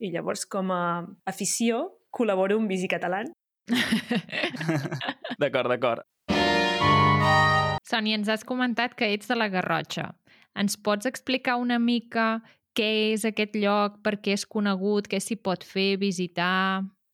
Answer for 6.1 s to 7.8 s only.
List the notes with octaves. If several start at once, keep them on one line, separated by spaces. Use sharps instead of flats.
F#3 D4 F4 A#4
D2 G2 G#3 B5 C#6
D#5 G5 A#5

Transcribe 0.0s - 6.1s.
I llavors, com a afició, col·laboro amb Visi Català. D'acord, d'acord.